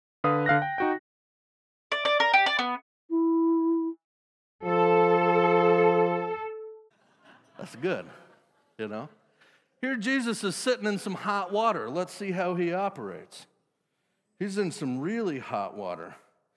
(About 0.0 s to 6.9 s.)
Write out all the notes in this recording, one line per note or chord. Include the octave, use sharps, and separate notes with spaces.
D3 B4 F5 D#6
D3 F5 F#6 A#6
G5
D#4 F#4 G5
D5
D5
A#4
G4
D5
B3
E4
F3 A4